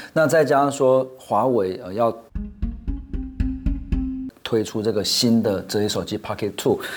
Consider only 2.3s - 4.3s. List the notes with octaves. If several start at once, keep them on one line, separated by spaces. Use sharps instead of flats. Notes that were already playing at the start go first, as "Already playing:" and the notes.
G#3
A#3
C#4
C4
C4
C#4
C4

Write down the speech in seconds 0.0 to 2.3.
那再加上说，华为呃要。